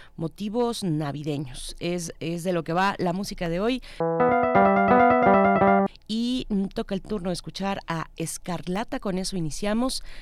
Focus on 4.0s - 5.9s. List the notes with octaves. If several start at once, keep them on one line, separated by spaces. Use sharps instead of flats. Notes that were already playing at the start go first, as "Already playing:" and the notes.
Already playing: E3
B3 E5
F5
E5
G3 F5
E5
F5
B3 E5
F5
E5
G3 F5
E5
F5
E5
G3
F5